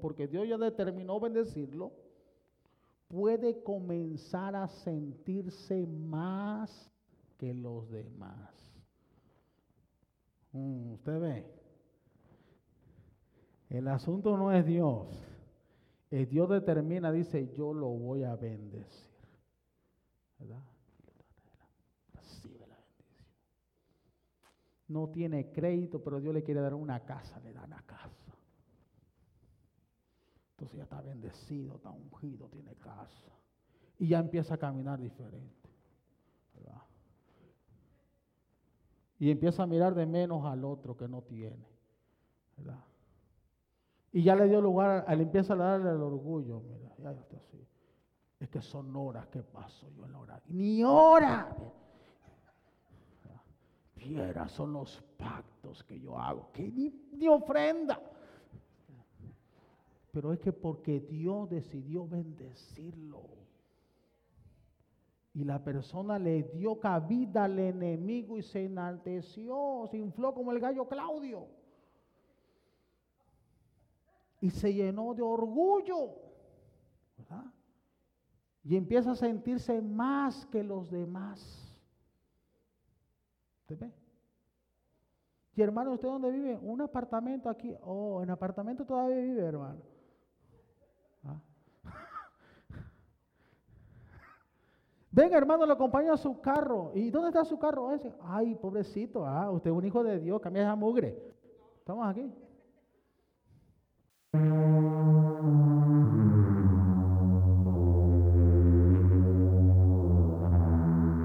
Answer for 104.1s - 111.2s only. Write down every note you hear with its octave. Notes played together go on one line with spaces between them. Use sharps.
D#3
D3
A2
G#2
G2
F#2
F#2
F2
F#2
F2
E2
F2
F2
E2